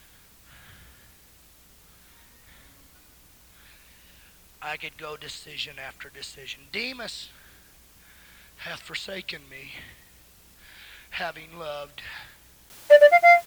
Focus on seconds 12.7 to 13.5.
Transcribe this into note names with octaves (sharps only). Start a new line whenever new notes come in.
D5
D5
F5
F5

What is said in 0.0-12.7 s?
I could go decision after decision. Demas hath forsaken me, having loved